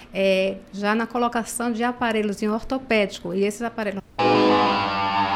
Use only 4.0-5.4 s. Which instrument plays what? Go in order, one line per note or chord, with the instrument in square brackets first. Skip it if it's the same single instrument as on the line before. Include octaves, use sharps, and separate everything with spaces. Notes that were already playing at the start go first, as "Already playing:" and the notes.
[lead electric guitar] A#2 [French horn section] G#3 C4 D#4 F#4 B4
[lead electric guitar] A2
G#2
G2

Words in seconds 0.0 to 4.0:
É, é, já na colocação de aparelhos em ortopédico. E esses aparelhos